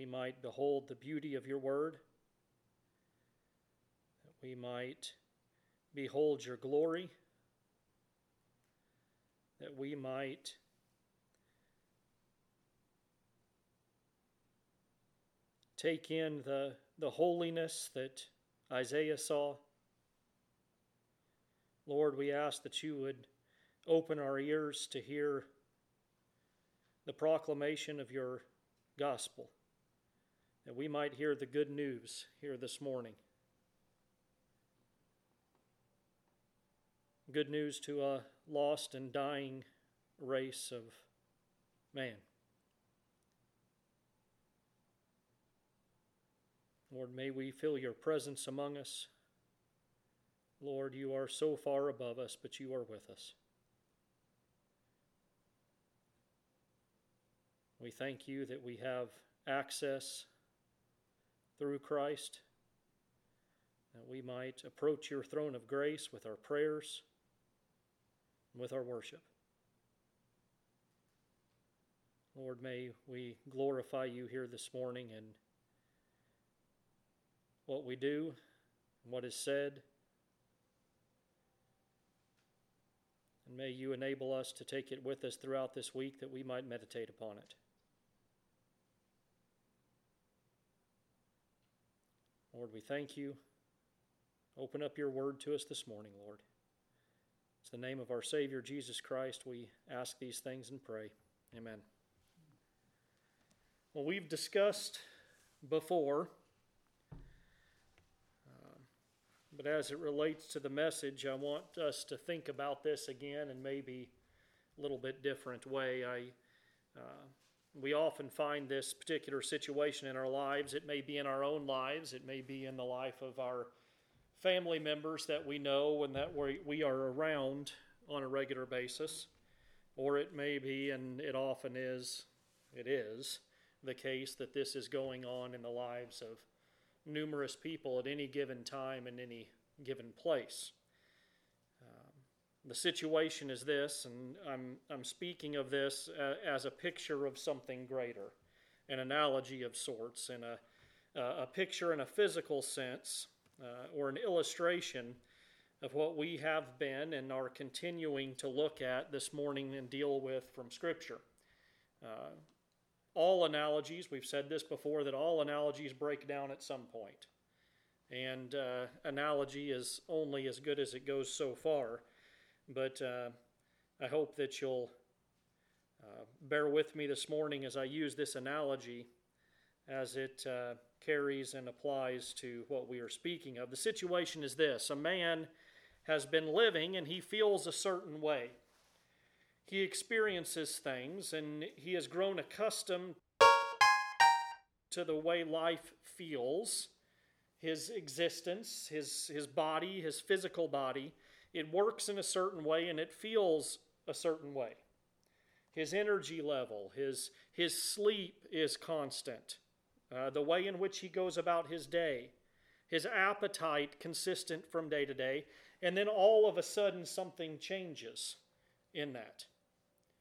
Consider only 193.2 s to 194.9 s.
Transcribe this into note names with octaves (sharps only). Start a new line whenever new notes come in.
A#4 C#5
G#5 C6
G5 A#5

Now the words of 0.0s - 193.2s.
might behold the beauty of your word, that we might behold your glory, that we might take in the, the holiness that Isaiah saw. Lord, we ask that you would open our ears to hear the proclamation of your gospel, that we might hear the good news here this morning. Good news to a lost and dying race of man. Lord, may we feel your presence among us. Lord, you are so far above us, but you are with us. We thank you that we have access through Christ, that we might approach your throne of grace with our prayers and with our worship. Lord, may we glorify you here this morning and what we do, and what is said. And may you enable us to take it with us throughout this week that we might meditate upon it. Lord, we thank you. Open up your word to us this morning, Lord. It's the name of our Savior, Jesus Christ, we ask these things and pray. Amen. Well, we've discussed before But as it relates to the message, I want us to think about this again in maybe a little bit different way. I, uh, we often find this particular situation in our lives. It may be in our own lives, it may be in the life of our family members that we know and that we, we are around on a regular basis. Or it may be, and it often is, it is, the case that this is going on in the lives of numerous people at any given time in any given place. Um, the situation is this, and I'm, I'm speaking of this uh, as a picture of something greater, an analogy of sorts, and a, uh, a picture in a physical sense, uh, or an illustration of what we have been and are continuing to look at this morning and deal with from Scripture. All analogies, we've said this before, that all analogies break down at some point. And uh, analogy is only as good as it goes so far. But uh, I hope that you'll uh, bear with me this morning as I use this analogy as it uh, carries and applies to what we are speaking of. The situation is this a man has been living and he feels a certain way he experiences things and he has grown accustomed